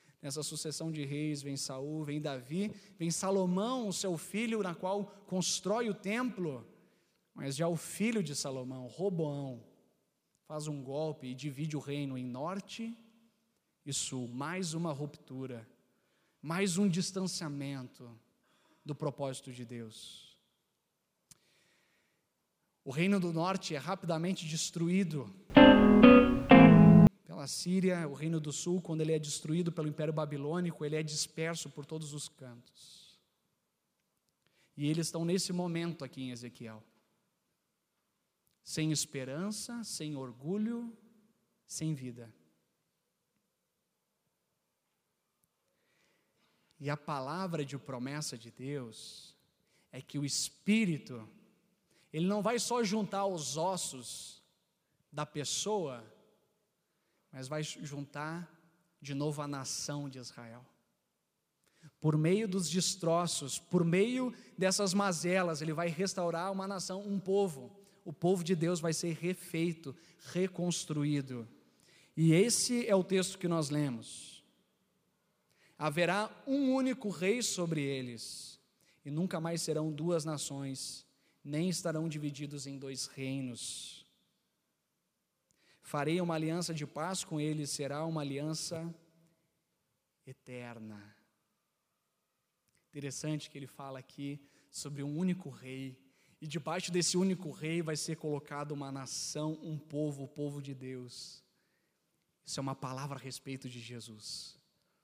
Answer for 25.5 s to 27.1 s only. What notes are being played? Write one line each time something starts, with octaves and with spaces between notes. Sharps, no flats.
B2 G#3 C4 D4
B3 C#4
A2 E3 G#3 A#3 C4